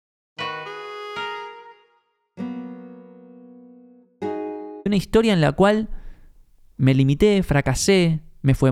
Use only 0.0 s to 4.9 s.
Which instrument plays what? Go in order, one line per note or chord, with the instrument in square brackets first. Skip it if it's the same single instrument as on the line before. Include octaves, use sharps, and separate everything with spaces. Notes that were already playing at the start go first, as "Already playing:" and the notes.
[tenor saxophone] D#3 [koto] F#4 B4
[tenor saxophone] G#4
[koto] A#4
[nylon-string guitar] F#3 A#3 B3
D#4 F#4 G#4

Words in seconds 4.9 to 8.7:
una historia en la cual me limité, fracasé, me fue